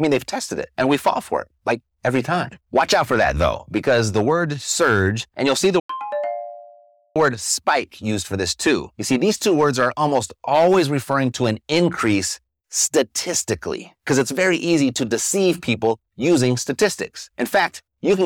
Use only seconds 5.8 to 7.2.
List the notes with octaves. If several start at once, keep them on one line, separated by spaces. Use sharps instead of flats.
C6
G#5
D5
F5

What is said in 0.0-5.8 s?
mean, they've tested it and we fall for it like every time. Watch out for that though, because the word surge and you'll see the